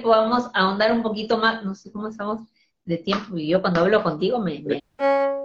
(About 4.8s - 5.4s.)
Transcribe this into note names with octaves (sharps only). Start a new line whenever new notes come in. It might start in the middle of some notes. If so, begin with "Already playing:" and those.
C#4